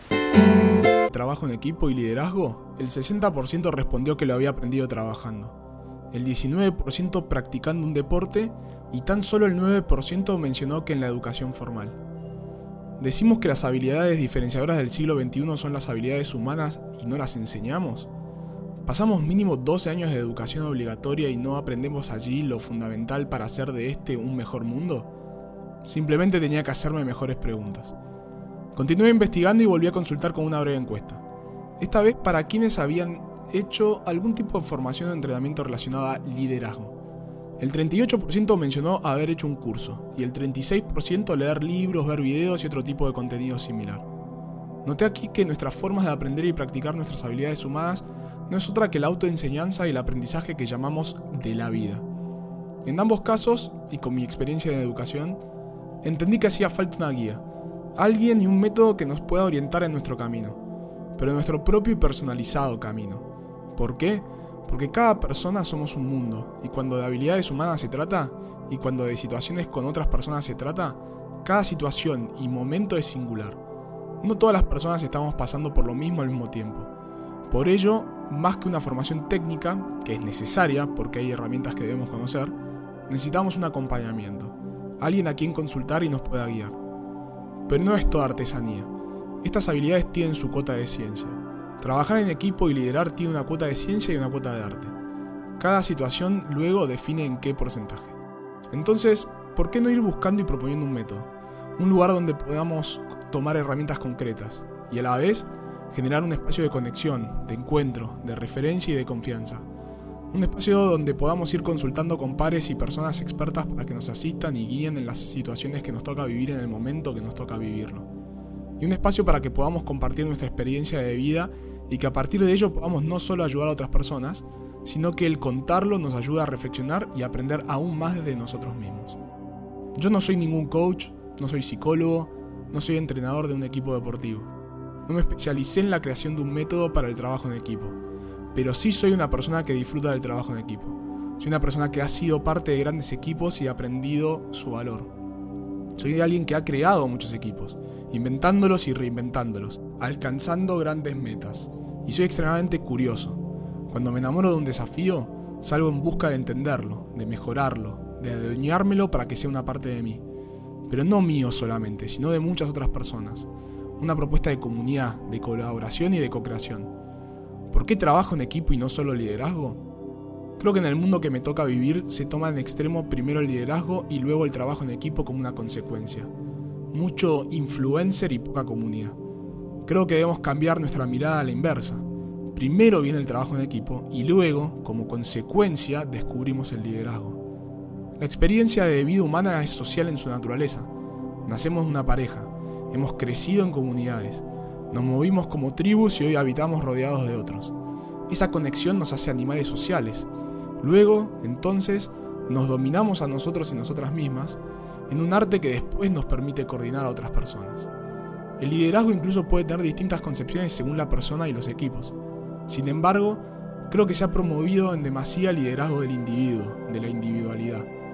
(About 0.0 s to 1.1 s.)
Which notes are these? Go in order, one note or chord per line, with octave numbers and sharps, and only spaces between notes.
D4 F#4 A4 C5
F#2 F#3 G3 A3 B4
F4 A4 C5 F5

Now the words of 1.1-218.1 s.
trabajo en equipo y liderazgo, el 60% respondió que lo había aprendido trabajando, el 19% practicando un deporte y tan solo el 9% mencionó que en la educación formal. ¿Decimos que las habilidades diferenciadoras del siglo XXI son las habilidades humanas y no las enseñamos? ¿Pasamos mínimo 12 años de educación obligatoria y no aprendemos allí lo fundamental para hacer de este un mejor mundo? Simplemente tenía que hacerme mejores preguntas. Continué investigando y volví a consultar con una breve encuesta. Esta vez para quienes habían hecho algún tipo de formación o entrenamiento relacionado a liderazgo. El 38% mencionó haber hecho un curso y el 36% leer libros, ver videos y otro tipo de contenido similar. Noté aquí que nuestras formas de aprender y practicar nuestras habilidades humanas no es otra que la autoenseñanza y el aprendizaje que llamamos de la vida. En ambos casos, y con mi experiencia en educación, entendí que hacía falta una guía, alguien y un método que nos pueda orientar en nuestro camino, pero en nuestro propio y personalizado camino. ¿Por qué? Porque cada persona somos un mundo, y cuando de habilidades humanas se trata, y cuando de situaciones con otras personas se trata, cada situación y momento es singular. No todas las personas estamos pasando por lo mismo al mismo tiempo. Por ello, más que una formación técnica, que es necesaria porque hay herramientas que debemos conocer, necesitamos un acompañamiento, alguien a quien consultar y nos pueda guiar. Pero no es toda artesanía. Estas habilidades tienen su cuota de ciencia. Trabajar en equipo y liderar tiene una cuota de ciencia y una cuota de arte. Cada situación luego define en qué porcentaje. Entonces, ¿por qué no ir buscando y proponiendo un método? Un lugar donde podamos tomar herramientas concretas y a la vez generar un espacio de conexión, de encuentro, de referencia y de confianza. Un espacio donde podamos ir consultando con pares y personas expertas para que nos asistan y guíen en las situaciones que nos toca vivir en el momento que nos toca vivirlo. Y un espacio para que podamos compartir nuestra experiencia de vida y que a partir de ello podamos no solo ayudar a otras personas, sino que el contarlo nos ayuda a reflexionar y aprender aún más de nosotros mismos. Yo no soy ningún coach, no soy psicólogo, no soy entrenador de un equipo deportivo. No me especialicé en la creación de un método para el trabajo en equipo, pero sí soy una persona que disfruta del trabajo en equipo. Soy una persona que ha sido parte de grandes equipos y ha aprendido su valor. Soy alguien que ha creado muchos equipos, inventándolos y reinventándolos, alcanzando grandes metas. Y soy extremadamente curioso. Cuando me enamoro de un desafío, salgo en busca de entenderlo, de mejorarlo, de adueñármelo para que sea una parte de mí. Pero no mío solamente, sino de muchas otras personas. Una propuesta de comunidad, de colaboración y de co-creación. ¿Por qué trabajo en equipo y no solo liderazgo? Creo que en el mundo que me toca vivir se toma en extremo primero el liderazgo y luego el trabajo en equipo como una consecuencia. Mucho influencer y poca comunidad. Creo que debemos cambiar nuestra mirada a la inversa. Primero viene el trabajo en equipo y luego, como consecuencia, descubrimos el liderazgo. La experiencia de vida humana es social en su naturaleza. Nacemos de una pareja, hemos crecido en comunidades, nos movimos como tribus y hoy habitamos rodeados de otros. Esa conexión nos hace animales sociales. Luego, entonces, nos dominamos a nosotros y nosotras mismas en un arte que después nos permite coordinar a otras personas. El liderazgo incluso puede tener distintas concepciones según la persona y los equipos. Sin embargo, creo que se ha promovido en demasía el liderazgo del individuo, de la individualidad.